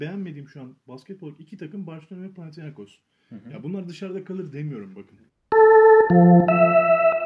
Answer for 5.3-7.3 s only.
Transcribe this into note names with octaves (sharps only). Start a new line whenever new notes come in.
A4
F3
E5